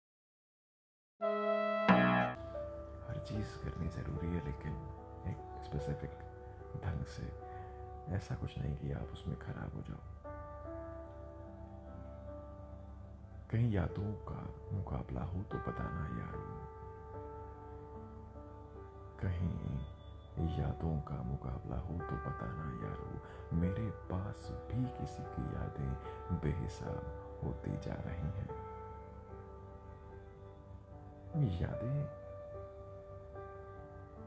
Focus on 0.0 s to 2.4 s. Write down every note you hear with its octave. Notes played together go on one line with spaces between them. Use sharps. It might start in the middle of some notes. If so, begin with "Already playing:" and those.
G#3 E5
B1